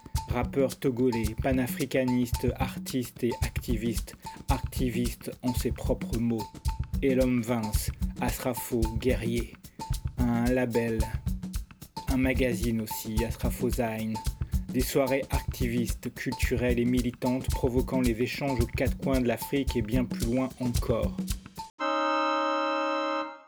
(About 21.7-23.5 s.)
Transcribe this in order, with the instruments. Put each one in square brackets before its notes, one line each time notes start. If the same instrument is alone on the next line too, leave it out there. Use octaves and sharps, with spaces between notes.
[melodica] C#4 D#4 C6 E6